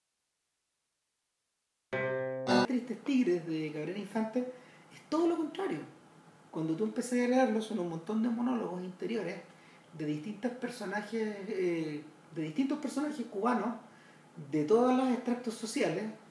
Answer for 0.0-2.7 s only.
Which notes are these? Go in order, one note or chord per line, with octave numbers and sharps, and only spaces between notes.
C3
B2 G3 A5